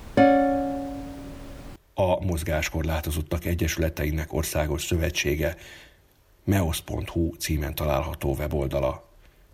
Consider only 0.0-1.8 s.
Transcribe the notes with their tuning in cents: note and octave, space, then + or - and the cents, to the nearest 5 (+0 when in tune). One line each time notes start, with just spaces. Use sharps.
C#4 +0 D5 +0 F#5 -30